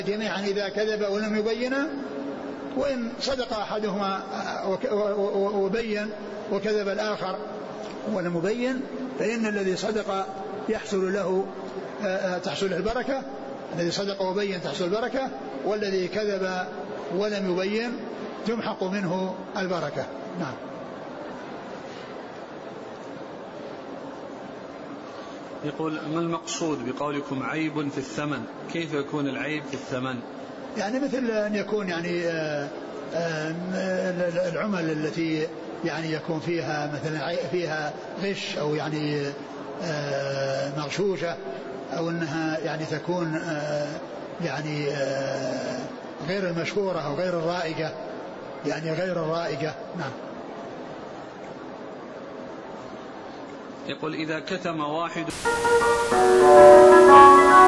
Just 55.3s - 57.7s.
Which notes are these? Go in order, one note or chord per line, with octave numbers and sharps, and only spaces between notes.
A#4
A#4
D6
B2
D3
E4
D#4
E4
C#4
E5
F#4